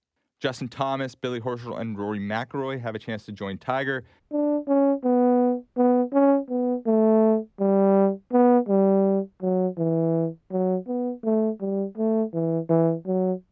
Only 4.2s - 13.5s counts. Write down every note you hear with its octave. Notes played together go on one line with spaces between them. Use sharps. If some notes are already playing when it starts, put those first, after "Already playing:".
D4
C#4
B3
B3
C#4
B3
A3
G3
B3
G3
F#3
E3
F#3
B3
A3
G3
A3
E3
E3
F#3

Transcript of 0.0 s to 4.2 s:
Justin Thomas, Billy Horschel, and Rory McIlroy have a chance to join Tiger